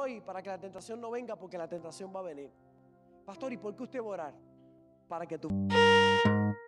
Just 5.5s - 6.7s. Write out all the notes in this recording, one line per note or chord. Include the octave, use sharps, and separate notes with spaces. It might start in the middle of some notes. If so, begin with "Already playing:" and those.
Already playing: G2
A#4
G#2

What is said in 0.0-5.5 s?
hoy para que la tentación no venga porque la tentación va a venir. Pastor, ¿y por qué usted va a orar? Para que tu